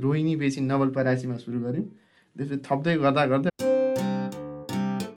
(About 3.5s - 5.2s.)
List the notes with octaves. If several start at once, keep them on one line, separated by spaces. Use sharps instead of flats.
D2 C4
C3 G3
D2
C3 G3
A3